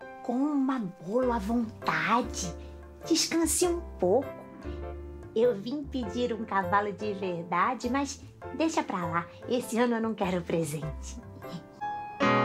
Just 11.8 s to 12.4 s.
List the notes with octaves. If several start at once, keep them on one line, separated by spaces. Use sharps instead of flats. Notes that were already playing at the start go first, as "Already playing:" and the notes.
Already playing: G#5
B2 G#3 C#4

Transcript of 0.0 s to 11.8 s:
Coma bolo à vontade. Descanse um pouco. Eu vim pedir um cavalo de verdade, mas deixa pra lá. Esse ano eu não quero presente.